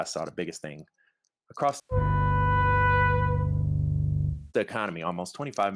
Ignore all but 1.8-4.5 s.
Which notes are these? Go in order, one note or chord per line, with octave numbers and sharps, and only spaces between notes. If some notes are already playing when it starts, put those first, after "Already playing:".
G1 D2 B4